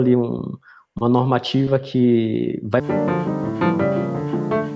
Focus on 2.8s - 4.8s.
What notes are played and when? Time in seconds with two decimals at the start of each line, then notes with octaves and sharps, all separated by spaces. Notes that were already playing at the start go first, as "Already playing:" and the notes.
Already playing: D3
2.89 F#3 G3 A#3 D4
3.08 D3 F3
3.25 G3 C4 D#4
3.43 A2
3.61 E3 F3 G3 B3
3.79 C#3 G3
3.96 F3 A#3
4.14 D3
4.33 F3 G#3
4.51 D3 A3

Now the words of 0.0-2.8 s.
ali um, uma normativa que vai